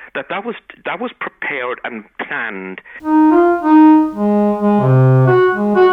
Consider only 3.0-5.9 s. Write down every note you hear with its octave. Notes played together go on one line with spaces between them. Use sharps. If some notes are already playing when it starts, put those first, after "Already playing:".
D#4
F4
D#4
G#3
G#3
C3
F#4
G#3
F#4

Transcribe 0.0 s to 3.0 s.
that that was, that was prepared and planned